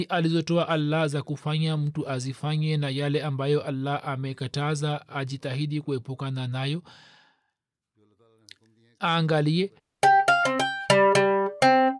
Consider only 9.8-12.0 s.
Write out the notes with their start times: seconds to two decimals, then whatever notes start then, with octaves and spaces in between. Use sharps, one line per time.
10.03 G4
10.28 F5
10.45 C4
10.60 G5
10.90 G3
11.15 G3
11.62 C4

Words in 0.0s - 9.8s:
alizotoa allah za kufanya mtu azifanye na yale ambayo allah amekataza ajitahidi kuepukana nayo aangalie